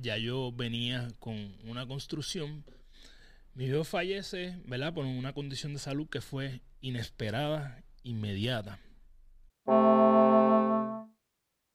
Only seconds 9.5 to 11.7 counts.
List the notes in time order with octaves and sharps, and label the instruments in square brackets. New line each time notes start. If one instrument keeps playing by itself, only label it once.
[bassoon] C3 [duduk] A3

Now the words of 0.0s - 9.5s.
Ya yo venía con una construcción. Mi viejo fallece, ¿verdad? Por una condición de salud que fue inesperada, inmediata.